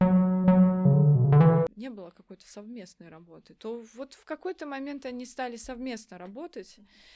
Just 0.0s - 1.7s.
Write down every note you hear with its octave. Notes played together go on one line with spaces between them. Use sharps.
F#3
F#3
C#3
D3
B2
C#3
D3
E3